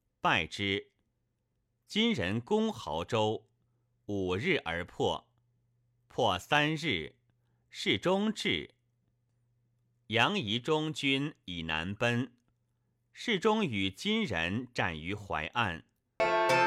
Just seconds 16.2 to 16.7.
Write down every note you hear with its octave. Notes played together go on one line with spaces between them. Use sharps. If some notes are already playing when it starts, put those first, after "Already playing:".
Already playing: F3 A3
F3 A4